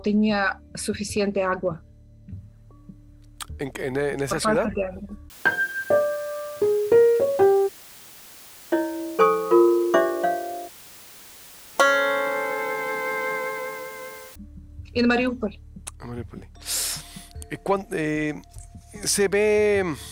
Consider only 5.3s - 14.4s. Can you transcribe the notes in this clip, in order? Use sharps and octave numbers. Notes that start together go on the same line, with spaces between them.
G6
D5
G#4
A#4
C#5
G4
E4 C#5 D#5
A4 C5 G#5 C#6 D#6
F4 A#4
D4 G4 C5 D5 E5 D6
C#5 F5
C#4 A4 C5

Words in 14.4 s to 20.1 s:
En Mariupol. Mariupol. Eh, ¿Se ve